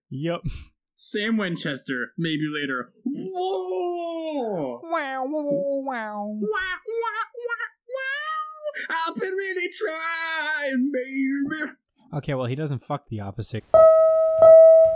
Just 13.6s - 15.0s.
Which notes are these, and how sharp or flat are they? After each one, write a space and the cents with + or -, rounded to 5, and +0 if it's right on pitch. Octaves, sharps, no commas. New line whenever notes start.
E5 -45
E5 -30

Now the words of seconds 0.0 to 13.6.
Yep. Sam Winchester, maybe later. Whoa! Wow! Wow! Wow! Wah, wah, wah, wah. I've been really trying, baby. Okay, well, he doesn't fuck the officer.